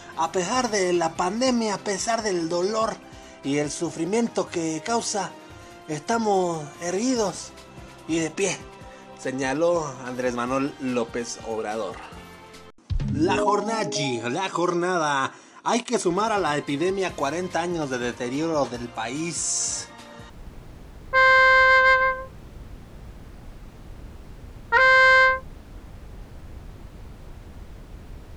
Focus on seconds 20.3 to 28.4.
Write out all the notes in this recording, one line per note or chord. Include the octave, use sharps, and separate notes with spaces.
C5
A#4
C5